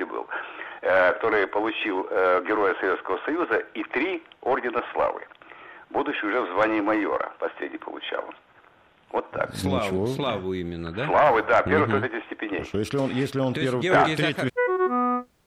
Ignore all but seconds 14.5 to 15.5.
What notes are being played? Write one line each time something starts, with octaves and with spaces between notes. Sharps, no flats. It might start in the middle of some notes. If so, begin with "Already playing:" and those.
B4
F#4
F#4
B3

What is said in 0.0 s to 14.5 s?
был, э, который получил э, Героя Советского Союза и три ордена славы будучи уже в звании майора, последний получал. Вот так. Славу, славу именно, да? Славы, да, первых угу. этих степеней. Хорошо, если он, если он первую, да, третью